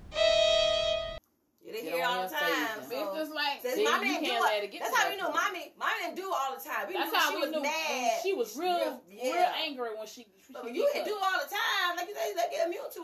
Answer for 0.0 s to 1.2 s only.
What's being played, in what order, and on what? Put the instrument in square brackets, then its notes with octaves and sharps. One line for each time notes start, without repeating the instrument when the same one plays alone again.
[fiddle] D#5 E5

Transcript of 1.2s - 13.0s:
they hear it all the time. So. it's just like Says Then mommy you didn't do can't let it it. get That's how that we know point. mommy. Mommy didn't do it all the time. We that's knew how she we was knew mad. she was real, Yeah. real angry when she. she But she you get can do it all the time. Like you say, they get immune to it.